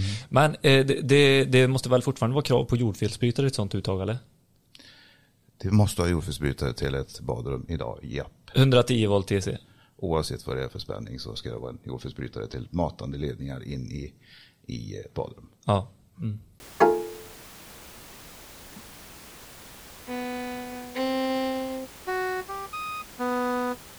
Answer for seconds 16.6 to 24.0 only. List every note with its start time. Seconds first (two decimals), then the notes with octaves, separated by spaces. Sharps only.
16.81 A3 D#4 F4 G#4 A#4
20.08 B3
20.95 C4
22.07 F#4
22.48 G4
22.73 D#6
23.19 B3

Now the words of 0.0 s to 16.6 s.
Men eh, det, det, det måste väl fortfarande vara krav på jordfelsbrytare i ett sånt uttag, eller? Du måste ha jordfelsbrytare till ett badrum idag, japp. 110 volt DC. Oavsett vad det är för spänning så ska det vara en jordfelsbrytare till matande ledningar in i, i eh, badrum. Ja. Mm.